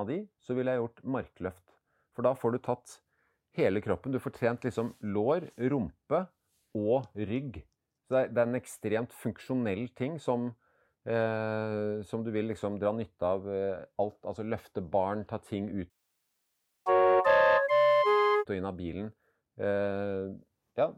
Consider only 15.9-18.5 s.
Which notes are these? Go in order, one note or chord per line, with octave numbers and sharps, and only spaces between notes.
F#4 A#4 C#5
C5 C#5 D#5 A5
D5 C6
G#4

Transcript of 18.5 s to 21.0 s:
og inn av bilen. Eh, ja,